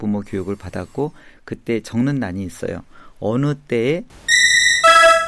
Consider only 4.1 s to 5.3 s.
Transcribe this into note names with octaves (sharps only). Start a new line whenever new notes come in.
A#6 B6
E5 G#6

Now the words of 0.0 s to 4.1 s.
부모 교육을 받았고 그때 적는 난이 있어요. 어느 때에